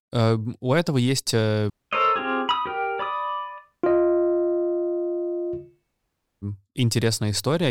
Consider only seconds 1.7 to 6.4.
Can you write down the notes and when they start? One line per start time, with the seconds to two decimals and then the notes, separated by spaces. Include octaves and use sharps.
1.93 A4 A#4 C5 C#5 D#5
2.16 C4 F4 G4 G#4
2.49 B5 D#6
2.66 G4 A#4 G5
2.99 D5 B5 D6 D#6
3.83 F4 D#5